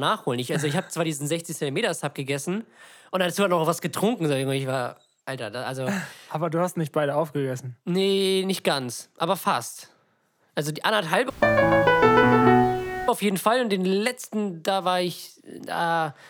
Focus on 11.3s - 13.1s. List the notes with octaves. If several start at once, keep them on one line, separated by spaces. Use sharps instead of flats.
A2 D5
E3 C#5
C#5
E3 B4
B2 A4
B4
B2
A4
B2 F#4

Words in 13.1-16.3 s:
auf jeden Fall und den letzten, da war ich, da